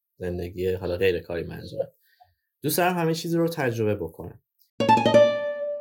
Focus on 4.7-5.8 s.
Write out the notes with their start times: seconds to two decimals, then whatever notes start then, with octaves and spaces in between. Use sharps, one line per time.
4.80 C#5
4.89 A5
4.97 G#5
5.06 D#5
5.14 D5